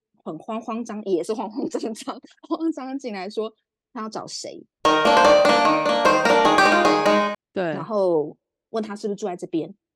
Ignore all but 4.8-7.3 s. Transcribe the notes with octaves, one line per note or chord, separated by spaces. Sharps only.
D#3 A#4
A#3 D4
C5
D#3 D5
A#3 D4
D#3
A#3 D4
D#3 C5
A#3 D4 A#4
D#3 G#4
G4
G#3 D#4
F4
D#3 G#4
G#3 D#4